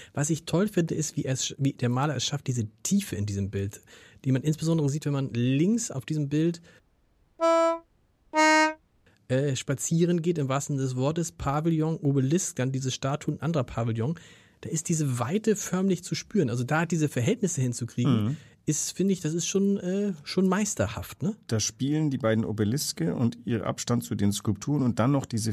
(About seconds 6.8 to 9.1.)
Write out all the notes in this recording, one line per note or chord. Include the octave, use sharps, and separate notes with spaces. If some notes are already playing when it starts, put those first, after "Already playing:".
E4
D#4